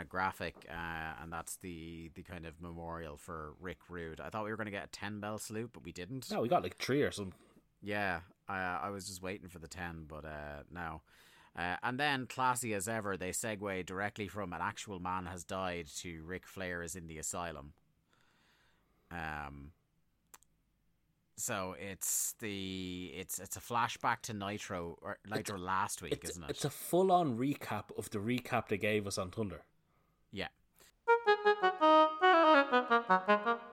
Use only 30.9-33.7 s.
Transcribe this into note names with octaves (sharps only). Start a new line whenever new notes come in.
A#4
G#4
G#4
F#4
D#4
F#4
E4
D#4
C#4
B3
A#3
F#3
G#3
A#3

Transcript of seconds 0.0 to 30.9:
a graphic, uh, and that's the the kind of memorial for Rick Rude. I thought we were going to get a ten bell salute, but we didn't. No, we got like three or something. Yeah, I I was just waiting for the ten, but uh, no. Uh, and then, classy as ever, they segue directly from an actual man has died to Ric Flair is in the asylum. Um. So it's the it's it's a flashback to Nitro or Nitro last week, It's, isn't it? it's a full on recap of the recap they gave us on Thunder. Yeah.